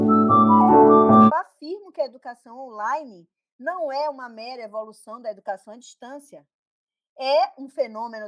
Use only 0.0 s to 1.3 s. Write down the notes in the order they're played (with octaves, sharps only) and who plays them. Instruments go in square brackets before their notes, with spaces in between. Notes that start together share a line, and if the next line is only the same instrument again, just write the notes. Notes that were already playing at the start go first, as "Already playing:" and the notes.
Already playing: [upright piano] A2 A3 D4 F#4
[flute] E6
[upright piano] A2 [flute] D6
[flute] B5
F#5
[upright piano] A3 D4 F#4 [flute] A5
[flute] D6
[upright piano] A2 [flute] D6